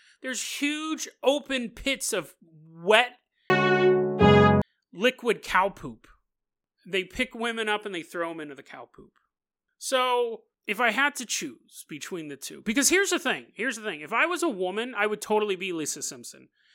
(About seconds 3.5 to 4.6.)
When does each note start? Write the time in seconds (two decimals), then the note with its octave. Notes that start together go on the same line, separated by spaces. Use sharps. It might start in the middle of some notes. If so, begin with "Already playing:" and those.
Already playing: D3 G#3 C#4 F#4
4.21 F#2 C#3 G#3 B3 G#4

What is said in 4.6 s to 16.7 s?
liquid cow poop. They pick women up and they throw them into the cow poop. So, if I had to choose between the two, because here's the thing here's the thing. If I was a woman, I would totally be Lisa Simpson.